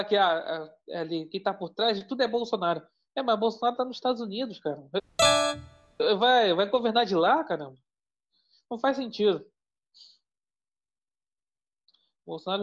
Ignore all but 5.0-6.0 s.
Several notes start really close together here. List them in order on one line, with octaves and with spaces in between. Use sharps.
E5 D4 G#5